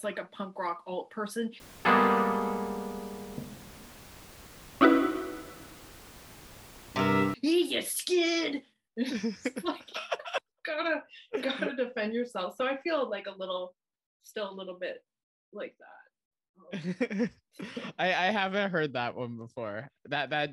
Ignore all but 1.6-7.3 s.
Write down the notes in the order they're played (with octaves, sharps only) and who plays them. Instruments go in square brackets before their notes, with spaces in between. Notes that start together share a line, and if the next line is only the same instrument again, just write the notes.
[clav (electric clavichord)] G3 G#3 A#3 B3 G#4 A4
[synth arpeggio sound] C#4 D#4 E4 F#4 B4
[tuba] G2 [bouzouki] C3 A#4 [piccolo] E5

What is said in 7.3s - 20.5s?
Hey, you skid! Like, gotta, gotta defend yourself. So I feel like a little, still a little bit like that. Um, I, I haven't heard that one before. That that